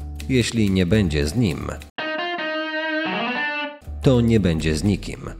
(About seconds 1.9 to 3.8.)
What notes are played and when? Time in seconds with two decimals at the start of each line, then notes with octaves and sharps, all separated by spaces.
1.99 D#4
2.19 F4
2.39 D#4
3.06 F#3
3.12 G#3
3.21 A#3
3.28 B3
3.35 D4